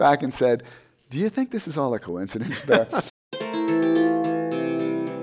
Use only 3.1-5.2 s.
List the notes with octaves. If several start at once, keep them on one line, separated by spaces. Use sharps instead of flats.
C5
A3 A#4
E4
E3 A4
G4
A3 F4
E3
C3
G3
E3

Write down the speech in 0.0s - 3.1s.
back and said, "Do you think this is all a coincidence, Bear?"